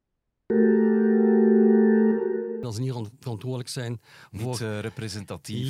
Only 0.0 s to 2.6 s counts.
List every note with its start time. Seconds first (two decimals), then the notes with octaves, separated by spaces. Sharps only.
0.50 A3 F#4 G4 A4 A#4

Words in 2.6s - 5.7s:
dat ze niet verantwoordelijk zijn voor... Niet representatief.